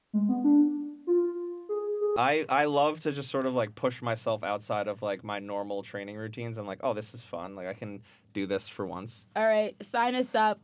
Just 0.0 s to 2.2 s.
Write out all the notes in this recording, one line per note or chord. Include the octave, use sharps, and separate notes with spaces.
G#3
B3
D4
F4
G#4
G#4